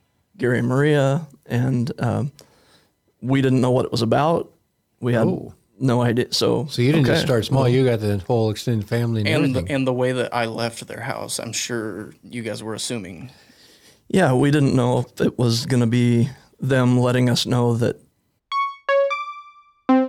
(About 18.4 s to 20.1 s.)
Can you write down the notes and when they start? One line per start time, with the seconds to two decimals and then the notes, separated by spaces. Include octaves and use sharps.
18.52 C#6
18.89 C#5
19.10 D6
19.89 C4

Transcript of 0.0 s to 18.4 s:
Gary and Maria, and um, we didn't know what it was about. We had. Oh no idea. So, so you didn't okay. just start small. Well, you got the whole extended family and, and the, and the way that I left their house, I'm sure you guys were assuming. Yeah, we didn't know if it was going to be them letting us know that